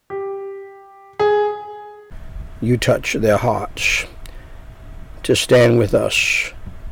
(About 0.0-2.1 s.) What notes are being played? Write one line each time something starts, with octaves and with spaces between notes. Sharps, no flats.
G4
G#4